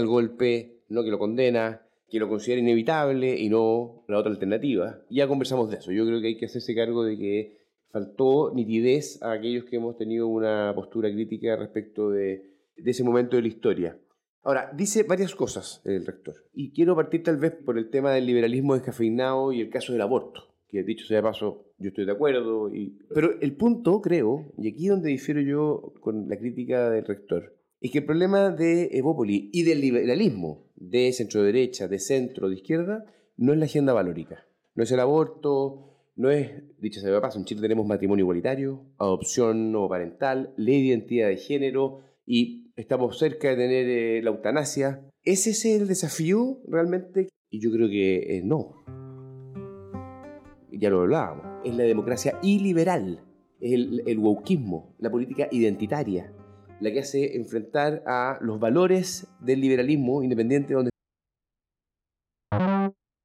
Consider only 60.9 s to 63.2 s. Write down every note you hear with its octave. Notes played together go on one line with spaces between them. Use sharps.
G#2
F#3
G3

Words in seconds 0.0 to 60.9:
el golpe, no que lo condena, que lo considera inevitable y no la otra alternativa. Ya conversamos de eso. Yo creo que hay que hacerse cargo de que faltó nitidez a aquellos que hemos tenido una postura crítica respecto de, de ese momento de la historia. Ahora, dice varias cosas el rector, y quiero partir tal vez por el tema del liberalismo descafeinado y el caso del aborto que dicho sea de paso, yo estoy de acuerdo. Y... Pero el punto, creo, y aquí es donde difiero yo con la crítica del rector, es que el problema de Evópoli y del liberalismo de centro derecha, de centro, de izquierda, no es la agenda valórica. No es el aborto, no es, dicho sea de paso, en Chile tenemos matrimonio igualitario, adopción no parental, ley de identidad de género y estamos cerca de tener eh, la eutanasia. ¿Ese es el desafío realmente? Y yo creo que eh, no ya lo hablábamos, es la democracia iliberal, es el, el wokismo, la política identitaria, la que hace enfrentar a los valores del liberalismo, independiente de donde